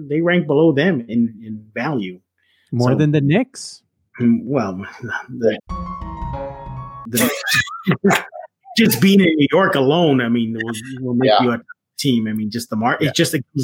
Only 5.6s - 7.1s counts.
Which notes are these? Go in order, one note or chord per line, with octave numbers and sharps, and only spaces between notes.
F3 C#6
C6
E3 A#5
A#5
C3
C#3 G#5
A#5
C3
C#6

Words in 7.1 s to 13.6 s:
the just being in New York alone, I mean, will, will make yeah. you a team. I mean, just the market. Yeah. It just it comes